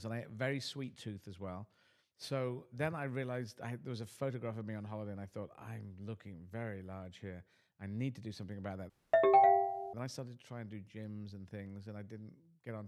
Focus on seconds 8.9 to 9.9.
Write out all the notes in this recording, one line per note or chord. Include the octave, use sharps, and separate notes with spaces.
E5
G4
G5
F5